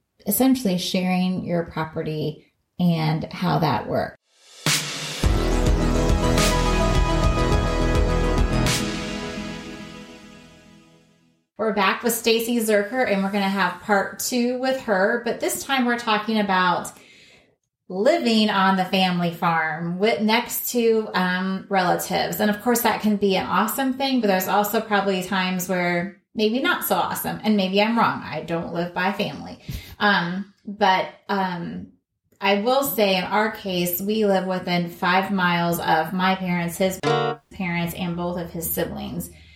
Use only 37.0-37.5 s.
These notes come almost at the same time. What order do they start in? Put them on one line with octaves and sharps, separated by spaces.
D3 A#3 F#4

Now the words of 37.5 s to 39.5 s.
parents, and both of his siblings.